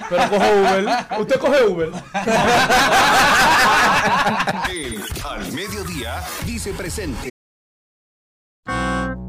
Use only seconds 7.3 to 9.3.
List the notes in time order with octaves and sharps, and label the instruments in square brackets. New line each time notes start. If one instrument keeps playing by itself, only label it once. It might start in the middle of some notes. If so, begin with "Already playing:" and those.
[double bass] B1 [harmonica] E3 F#5 C#6 [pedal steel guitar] C4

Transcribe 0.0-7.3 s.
Pero coge Uber. Usted coge Uber. El Al Mediodía dice presente.